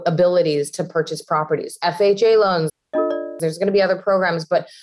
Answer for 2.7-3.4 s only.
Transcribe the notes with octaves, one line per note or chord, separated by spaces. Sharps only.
D4 F4 A4 D#5
D5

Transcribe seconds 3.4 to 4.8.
there's going to be other programs, but